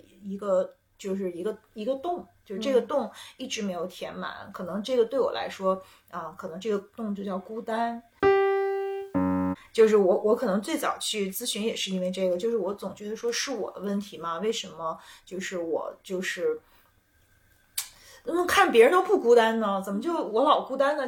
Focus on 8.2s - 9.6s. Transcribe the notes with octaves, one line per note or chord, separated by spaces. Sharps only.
G4
F#2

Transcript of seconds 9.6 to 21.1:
就是我，我可能最早去咨询也是因为这个，就是我总觉得说是我的问题嘛，为什么就是我就是。那么，看别人都不孤单呢，怎么就我老孤单呢？